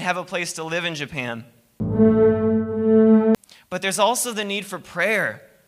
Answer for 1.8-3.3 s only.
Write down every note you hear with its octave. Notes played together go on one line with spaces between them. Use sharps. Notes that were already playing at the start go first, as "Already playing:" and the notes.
Already playing: A1 G2
A3
A3